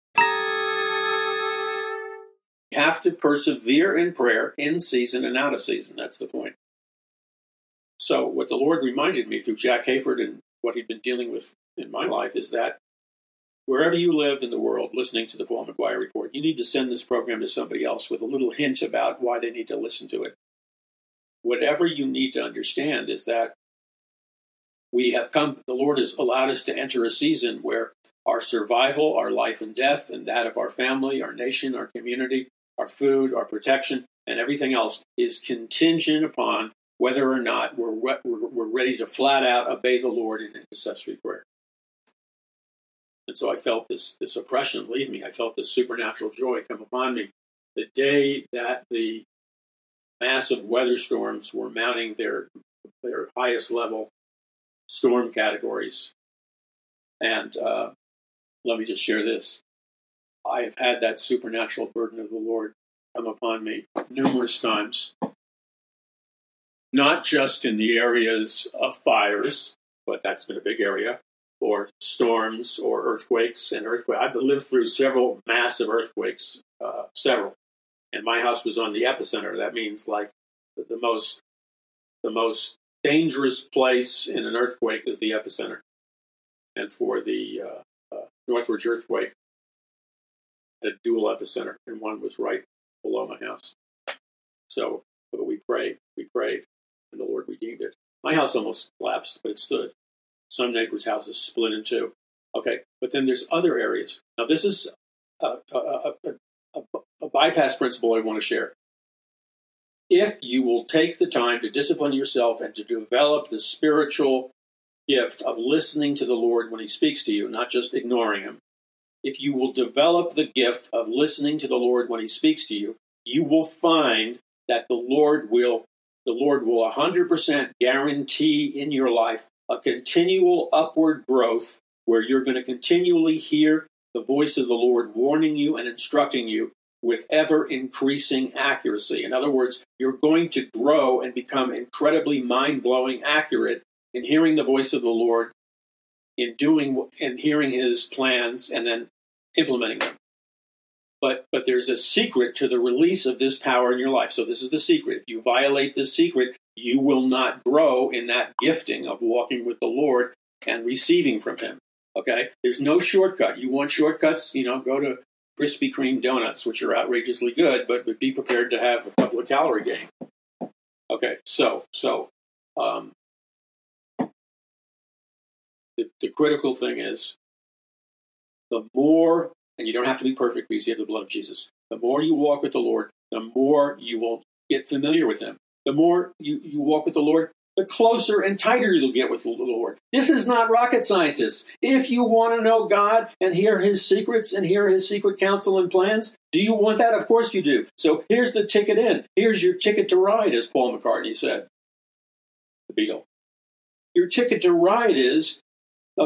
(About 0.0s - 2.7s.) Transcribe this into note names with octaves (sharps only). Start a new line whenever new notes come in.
G4 A4 A#5 D#6 G#6 A#6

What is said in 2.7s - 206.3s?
have to persevere in prayer in season and out of season. That's the point. So, what the Lord reminded me through Jack Hayford and what he'd been dealing with in my life is that wherever you live in the world listening to the Paul McGuire Report, you need to send this program to somebody else with a little hint about why they need to listen to it. Whatever you need to understand is that we have come, the Lord has allowed us to enter a season where our survival, our life and death, and that of our family, our nation, our community, our food, our protection, and everything else is contingent upon whether or not we're, re- we're ready to flat out obey the Lord in intercessory prayer. And so I felt this, this oppression leave me. I felt this supernatural joy come upon me. The day that the massive weather storms were mounting their, their highest level storm categories. And uh, let me just share this. I have had that supernatural burden of the Lord come upon me numerous times, not just in the areas of fires, but that's been a big area, or storms or earthquakes and earthquakes. I've lived through several massive earthquakes, uh, several, and my house was on the epicenter. That means like the, most the most dangerous place in an earthquake is the epicenter, and for the uh, uh, Northridge earthquake, a dual epicenter, and one was right below my house. So, but we prayed, we prayed, and the Lord redeemed it. My house almost collapsed, but it stood. Some neighbors' houses split in two. Okay, but then there's other areas. Now, this is a, a, a, a bypass principle I want to share. If you will take the time to discipline yourself and to develop the spiritual gift of listening to the Lord when He speaks to you, not just ignoring Him, if you will develop the gift of listening to the Lord when he speaks to you, you will find that the Lord will the Lord will 100% guarantee in your life a continual upward growth where you're going to continually hear the voice of the Lord warning you and instructing you with ever increasing accuracy. In other words, you're going to grow and become incredibly mind blowing accurate in hearing the voice of the Lord in doing and hearing his plans and then implementing them. But but there's a secret to the release of this power in your life. So this is the secret. If you violate this secret, you will not grow in that gifting of walking with the Lord and receiving from him. Okay? There's no shortcut. You want shortcuts, you know, go to Krispy Kreme donuts, which are outrageously good, but, but be prepared to have a couple of calorie gain. Okay, so so um, the, the critical thing is the more, and you don't have to be perfect because you have the blood of Jesus, the more you walk with the Lord, the more you will get familiar with Him. The more you, you walk with the Lord, the closer and tighter you'll get with the Lord. This is not rocket scientists. If you want to know God and hear His secrets and hear His secret counsel and plans, do you want that? Of course you do. So here's the ticket in. Here's your ticket to ride, as Paul McCartney said. The Beatle. Your ticket to ride is the